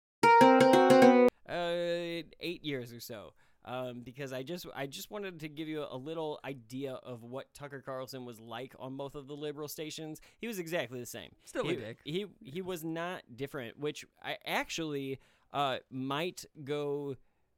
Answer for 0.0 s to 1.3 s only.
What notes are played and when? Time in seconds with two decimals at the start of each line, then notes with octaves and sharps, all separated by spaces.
0.23 A#4
0.41 C4
0.60 C4
0.73 F#4
0.90 C4
1.02 B3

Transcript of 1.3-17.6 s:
uh, eight years or so. Um, because I just I just wanted to give you a little idea of what Tucker Carlson was like on both of the liberal stations. He was exactly the same. Still a he, dick. He he was not different, which I actually uh, might go